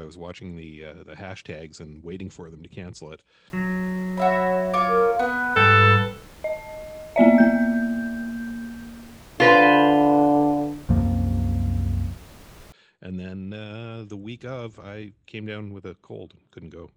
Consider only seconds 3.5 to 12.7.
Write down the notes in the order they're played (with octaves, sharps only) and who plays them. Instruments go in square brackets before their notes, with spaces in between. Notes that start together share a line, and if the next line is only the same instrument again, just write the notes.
[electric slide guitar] F#3
[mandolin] F#4 E5 B5 [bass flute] C#5
[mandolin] F4 C#5 D6
[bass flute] A#4
[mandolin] B3 [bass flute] B4
[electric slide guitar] G#2 G3 [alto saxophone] A4 [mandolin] G5
[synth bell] D#5
A#3 B3 D5 E5
A#3 G6
[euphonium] D3 [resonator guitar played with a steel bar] F4 B4 C5
[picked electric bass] C2 F#2 F3 A#3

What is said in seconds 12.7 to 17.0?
and then uh, the week of, I came down with a cold couldn't go.